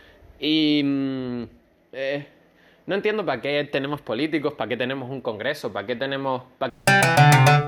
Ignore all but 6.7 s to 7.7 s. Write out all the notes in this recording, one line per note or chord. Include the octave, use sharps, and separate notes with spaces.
G3
E3
D3
C3
D3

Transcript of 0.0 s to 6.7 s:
Y mm, eh, no entiendo para qué tenemos políticos, para qué tenemos un congreso, para qué tenemos, para